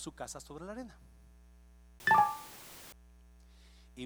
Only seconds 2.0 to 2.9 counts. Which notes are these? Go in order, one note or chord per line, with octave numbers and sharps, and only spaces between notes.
G#5 A5 D6 A6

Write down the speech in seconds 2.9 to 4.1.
Y